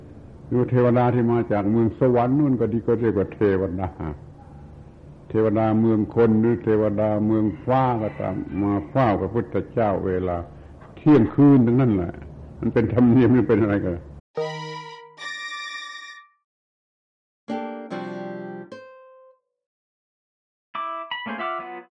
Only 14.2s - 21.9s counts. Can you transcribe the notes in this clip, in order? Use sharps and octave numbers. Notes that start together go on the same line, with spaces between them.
D#3 A#4 B5
D6 A6 A#6
A#3 D4 G4 A4
C3 F3 G3 D4 F#4
C5
E4 D6
B5
A3 A#3 C#4 G#4 C5
F4 E5 F#5 D6 F6
F#3 B3 F4 F#5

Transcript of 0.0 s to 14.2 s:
หรือเทวดาที่มาจากเมืองสวรรค์นู่นก็ดีก็เรียกว่าเทวดาเทวดาเมืองคนหรือเทวดาเมืองฟ้าก็ตามมาเฝ้าพระพุทธเจ้าเวลาเที่ยงคืนทั้งนั้นแหละมันเป็นธรรมเนียมมันเป็นอะไรกัน